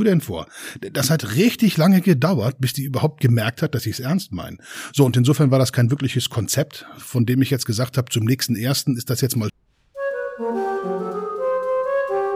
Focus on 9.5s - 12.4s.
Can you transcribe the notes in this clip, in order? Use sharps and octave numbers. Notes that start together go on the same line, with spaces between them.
C#5
B4
A#3
G4
F#3
A4
G#4
C5
C5
C#5
G4